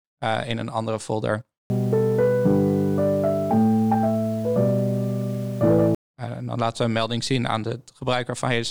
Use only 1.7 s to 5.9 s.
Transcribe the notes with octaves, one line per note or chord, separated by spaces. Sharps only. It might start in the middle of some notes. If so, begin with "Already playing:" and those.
Already playing: B2 G3
A4
B4
G2 D3 G3
D5
E5
A2 A3 G5
G5
E5
B4
B2 G3 D5
A2 E3 A3 D5
B4
D5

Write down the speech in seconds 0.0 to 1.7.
uh, in een andere folder.